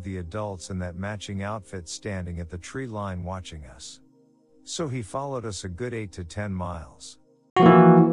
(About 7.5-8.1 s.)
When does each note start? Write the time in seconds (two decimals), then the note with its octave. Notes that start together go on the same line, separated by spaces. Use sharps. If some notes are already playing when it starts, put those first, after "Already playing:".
7.57 F#4
7.60 F3
7.63 A#3
7.66 E3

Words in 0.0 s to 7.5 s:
the adults in that matching outfit standing at the tree line watching us. So he followed us a good 8 to 10 miles.